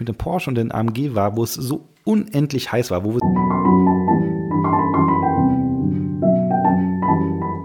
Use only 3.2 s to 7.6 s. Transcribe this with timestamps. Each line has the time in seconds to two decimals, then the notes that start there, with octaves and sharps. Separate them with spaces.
3.21 E2 B2 F#3 A5
3.36 B5
3.50 C6
3.65 F#2 F#3 B5
3.86 A5
4.08 A2 E3 G3 A5
4.50 G2 E3 G3 B5
4.64 C6
4.73 A5
4.79 B5
4.94 F#2 E3 G3 C6
5.08 B5
5.22 G5
5.36 E2 C3 G3
5.79 G2 D3 F#3
6.22 B2 F#3 E5
6.50 G5
6.64 F#2 F#3 A5
7.02 B5
7.08 F#2 E3 G3 A5
7.42 B5